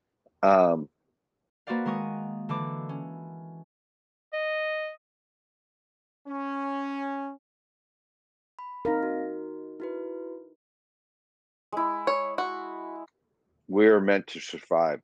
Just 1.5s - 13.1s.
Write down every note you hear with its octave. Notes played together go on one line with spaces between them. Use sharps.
A#3 F#4 B4 C5 D5 F5
D#3 G#3 A#4 C#6 D#6
D3 E3 D6
C#4
D#5
C#4
B5
C4 D#4 A#4 F5 A#6
F#4
E4 F#4 B4
G#3 E4
C#5
F#4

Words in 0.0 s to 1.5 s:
um,